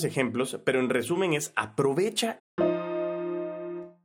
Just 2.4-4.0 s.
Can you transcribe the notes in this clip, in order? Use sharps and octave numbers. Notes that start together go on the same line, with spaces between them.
F3 D#4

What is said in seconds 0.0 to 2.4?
ejemplos, pero en resumen es aprovecha